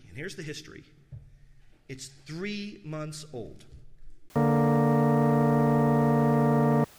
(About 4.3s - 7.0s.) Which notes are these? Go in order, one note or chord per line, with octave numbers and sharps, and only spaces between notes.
D3 A#3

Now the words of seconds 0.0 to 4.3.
And here's the history it's three months old.